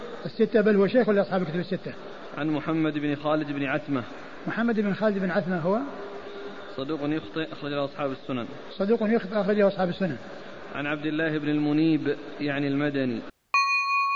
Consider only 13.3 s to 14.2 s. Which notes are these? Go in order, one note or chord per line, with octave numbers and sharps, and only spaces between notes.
C#6